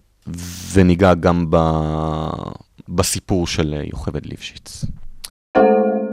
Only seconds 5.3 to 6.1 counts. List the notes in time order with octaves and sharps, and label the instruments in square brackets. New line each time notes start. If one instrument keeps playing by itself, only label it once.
[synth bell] G#3 A3 E4 A4 C5 F#5